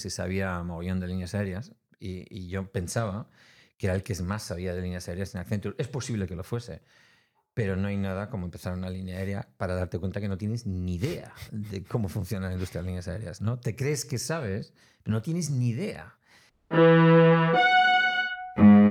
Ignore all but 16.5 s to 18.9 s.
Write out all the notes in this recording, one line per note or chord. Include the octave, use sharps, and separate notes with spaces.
E3
F#5
G#2